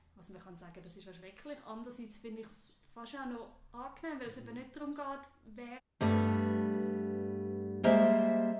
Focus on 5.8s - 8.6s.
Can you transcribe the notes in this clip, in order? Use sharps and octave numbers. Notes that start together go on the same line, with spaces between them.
G2 G3 A3 B3
G3 G#3 A#3 C5 E5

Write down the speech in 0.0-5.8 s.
was man kann sagen, das ist ja schrecklich. Andererseits finde ich es fast auch noch angenehm, weil es eben nicht darum geht, wer